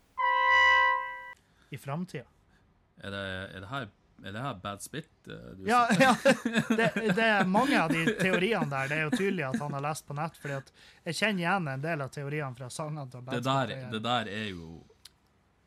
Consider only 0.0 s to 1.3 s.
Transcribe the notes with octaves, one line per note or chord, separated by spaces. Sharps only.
C5 B5